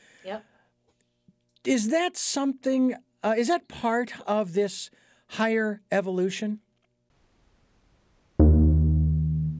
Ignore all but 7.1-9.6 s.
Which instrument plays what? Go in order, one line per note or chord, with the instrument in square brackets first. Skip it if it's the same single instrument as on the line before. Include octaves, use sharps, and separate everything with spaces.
[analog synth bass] D#2